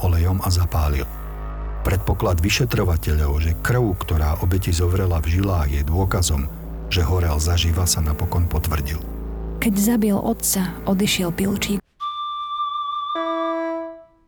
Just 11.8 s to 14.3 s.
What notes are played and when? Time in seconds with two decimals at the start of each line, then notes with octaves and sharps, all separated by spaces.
12.00 D6
13.15 E4